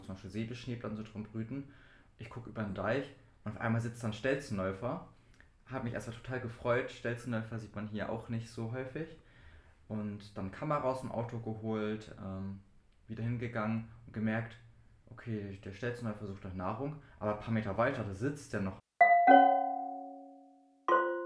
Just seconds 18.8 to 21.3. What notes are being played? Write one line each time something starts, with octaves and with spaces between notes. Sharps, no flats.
F5
C#4 F#4 C#5 F#5
F4 C5 C6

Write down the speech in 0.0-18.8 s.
zum Beispiel Säbelschneeblatt so drum brüten. Ich gucke über den Deich und auf einmal sitzt dann Stelzenläufer. Habe mich erstmal total gefreut. Stelzenläufer sieht man hier auch nicht so häufig. Und dann Kamera aus dem Auto geholt, ähm, wieder hingegangen und gemerkt, okay, der Stelzenläufer sucht nach Nahrung, aber ein paar Meter weiter, da sitzt ja noch